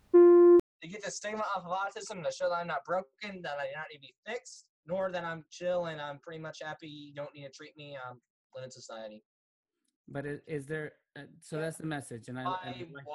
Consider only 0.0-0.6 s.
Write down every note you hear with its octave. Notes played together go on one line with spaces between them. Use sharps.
F4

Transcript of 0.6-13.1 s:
To get the stigma off of autism, to show that I'm not broken, that I do not need to be fixed, nor that I'm chill and I'm pretty much happy. You don't need to treat me. I'm living society. But is, is there? Uh, so that's the message, and I, and I Why?